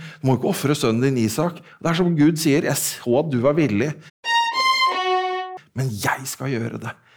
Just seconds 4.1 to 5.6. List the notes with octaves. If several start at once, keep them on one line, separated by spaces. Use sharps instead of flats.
A#5
C6
F#4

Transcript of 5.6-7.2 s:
men jeg skal gjøre det'.